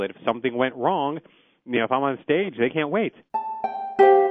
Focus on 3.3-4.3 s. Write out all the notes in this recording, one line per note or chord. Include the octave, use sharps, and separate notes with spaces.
A5
G5
G4 C5 F5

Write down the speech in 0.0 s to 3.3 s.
That if something went wrong, you know, if I'm on stage, they can't wait.